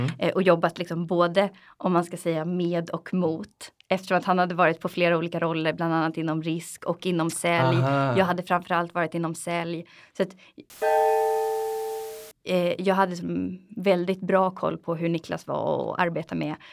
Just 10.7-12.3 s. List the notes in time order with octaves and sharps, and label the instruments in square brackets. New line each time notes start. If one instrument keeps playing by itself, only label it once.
[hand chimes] A4 D#5 G5 A5 G6